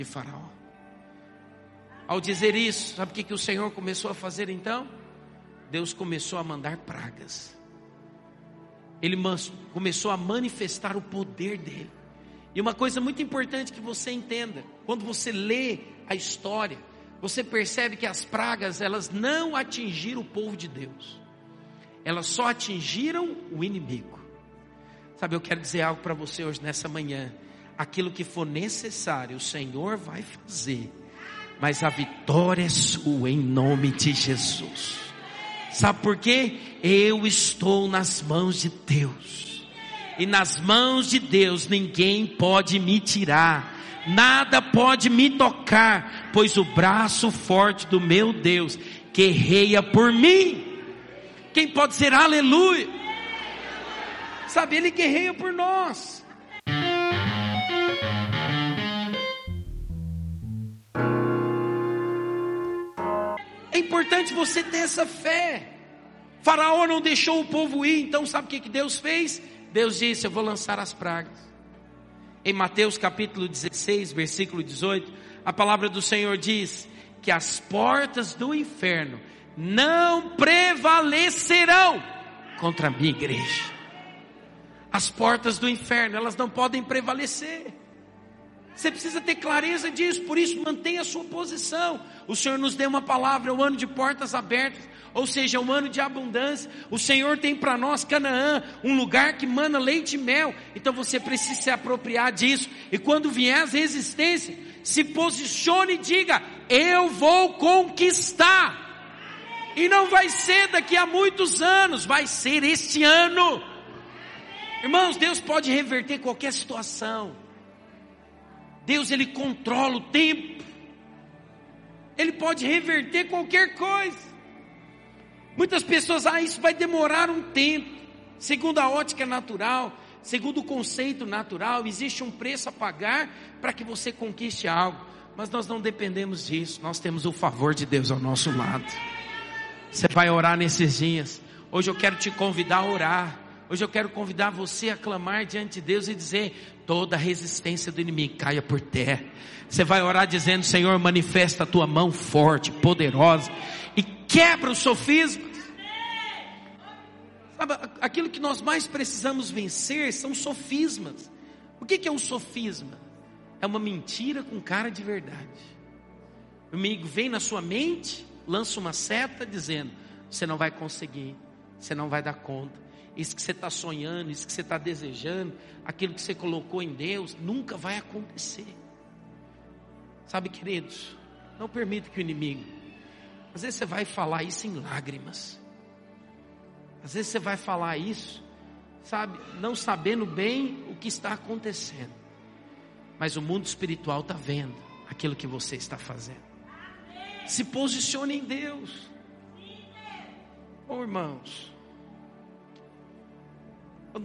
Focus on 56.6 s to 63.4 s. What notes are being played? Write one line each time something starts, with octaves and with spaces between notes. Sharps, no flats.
D3
F4
G2
G#2
F#5
F4
C#5
G#2
D#2
D3
G#3
C5
F2
D#1
E2
A2
B2 D#3 A3 C#4 F4
F2 F#3 G#3 E5